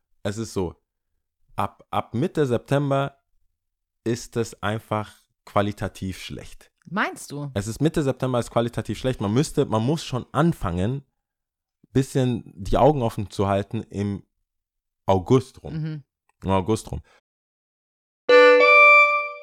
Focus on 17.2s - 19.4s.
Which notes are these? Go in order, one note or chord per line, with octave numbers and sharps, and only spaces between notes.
D4 B4
D5 D6